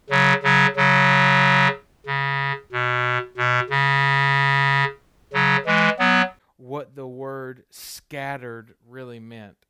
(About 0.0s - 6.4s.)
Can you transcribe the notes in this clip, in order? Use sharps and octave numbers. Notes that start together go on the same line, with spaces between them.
C#3 F#3
C#3 F#3
C#3 F#3
C#3
B2
B2
C#3
C#3 F#3
E3 G#3
F#3 B3